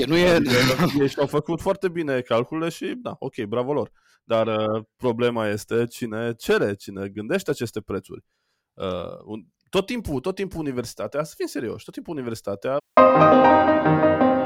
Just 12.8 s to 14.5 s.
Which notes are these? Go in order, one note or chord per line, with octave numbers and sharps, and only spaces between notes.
C4 C5 D#5
D#3
D#5 G5
C4
G5 A#5
D#4
D#4
D#3
D#4
C4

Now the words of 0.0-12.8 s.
nu e... Ei au făcut foarte bine calculele și, da, ok, bravo lor. Dar uh, problema este cine cere, cine gândește aceste prețuri. Uh, un, tot timpul, tot timpul universitatea, să fim serioși, tot timpul universitatea,